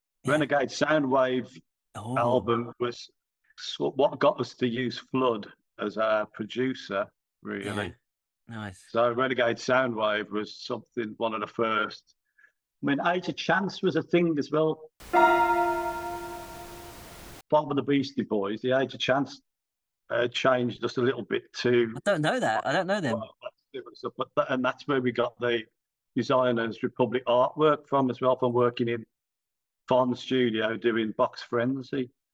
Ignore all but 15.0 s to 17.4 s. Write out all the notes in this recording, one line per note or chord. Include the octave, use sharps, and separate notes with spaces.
F4 E5 F5 A#5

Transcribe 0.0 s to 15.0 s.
Yeah. Renegade Soundwave Oh, album was so what got us to use Flood as our producer, really. yeah. Nice. So Renegade Soundwave was something, one of the first. I mean, Age of Chance was a thing as well.